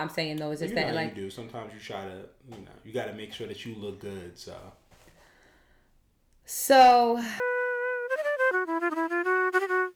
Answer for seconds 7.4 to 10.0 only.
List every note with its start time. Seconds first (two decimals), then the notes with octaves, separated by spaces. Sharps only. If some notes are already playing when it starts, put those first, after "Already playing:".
Already playing: B4
8.09 C5
8.17 D#5
8.24 D5
8.38 C5
8.52 F#4
8.66 E4
8.81 F4
8.91 D#4
8.95 E4
9.09 F4
9.24 F#4
9.53 F#4
9.60 G4
9.68 F#4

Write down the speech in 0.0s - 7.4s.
I'm saying though, is just that like you do. Sometimes you try to, you know, you got to make sure that you look good. So So